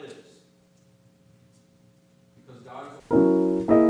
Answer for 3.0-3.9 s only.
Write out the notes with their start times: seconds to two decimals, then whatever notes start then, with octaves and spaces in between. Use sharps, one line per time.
3.11 F#3 C#4 E4 A#4
3.68 A#3 E4 G#4 D#5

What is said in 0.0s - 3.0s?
ifs. Because God is